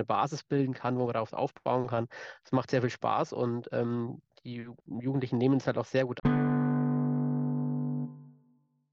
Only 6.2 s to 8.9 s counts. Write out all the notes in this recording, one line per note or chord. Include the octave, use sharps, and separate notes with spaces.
D3 B3